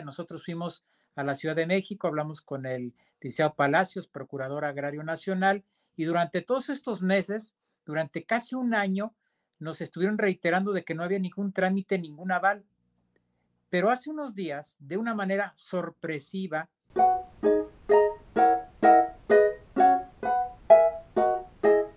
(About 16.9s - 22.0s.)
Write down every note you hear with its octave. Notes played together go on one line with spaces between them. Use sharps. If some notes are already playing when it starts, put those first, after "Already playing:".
F#4 B4 F#5
D#4 G#4 D#5
G#4 D#5 A#5
E4 A#4 C#5 F#5
E4 A#4 D#5 F#5
G#4 B4 D#5
C#4 F#4 C#5 F#5
B4 F#5 B5
A#4 E5 G#5
F#4 A#4 D#5 F#5
E4 G#4 D#5 G#5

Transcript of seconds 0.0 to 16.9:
Nosotros fuimos a la Ciudad de México, hablamos con el Liceo Palacios, Procurador Agrario Nacional, y durante todos estos meses, durante casi un año, nos estuvieron reiterando de que no había ningún trámite, ningún aval. Pero hace unos días, de una manera sorpresiva,